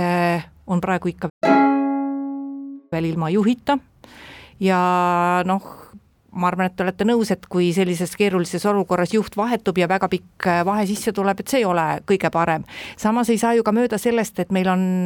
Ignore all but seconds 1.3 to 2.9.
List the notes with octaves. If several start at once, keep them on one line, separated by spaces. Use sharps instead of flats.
C#4 G#4 E5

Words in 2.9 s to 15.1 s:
veel ilma juhita ja noh, ma arvan, et te olete nõus, et kui sellises keerulises olukorras juht vahetub ja väga pikk äh, vahe sisse tuleb, et see ei ole kõige parem. samas ei saa ju ka mööda sellest, et meil on